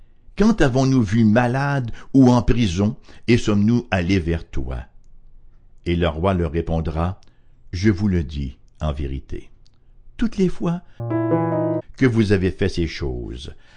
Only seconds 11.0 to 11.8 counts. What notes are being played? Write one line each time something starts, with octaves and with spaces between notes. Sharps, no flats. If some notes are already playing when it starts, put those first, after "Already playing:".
Already playing: A#2
E4
E3
D#4